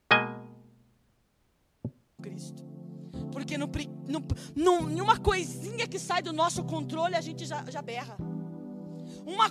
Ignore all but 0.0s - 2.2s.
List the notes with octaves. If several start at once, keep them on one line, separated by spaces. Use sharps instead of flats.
B2 G#3 A#3 D#5 G#5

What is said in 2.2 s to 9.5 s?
Cristo. Porque no, no, numa coisinha que sai do nosso controle, a gente já, já berra. Uma